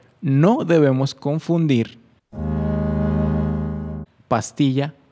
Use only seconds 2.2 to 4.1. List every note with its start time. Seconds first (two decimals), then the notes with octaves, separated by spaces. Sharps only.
2.36 D#2 G#3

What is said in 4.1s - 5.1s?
pastilla